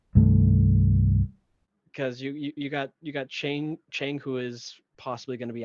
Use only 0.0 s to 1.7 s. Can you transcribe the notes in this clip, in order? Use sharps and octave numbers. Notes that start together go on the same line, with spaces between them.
C2 G2 D#3 A3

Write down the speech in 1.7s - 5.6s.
Because you, you you got you got Chang Chang who is possibly going to be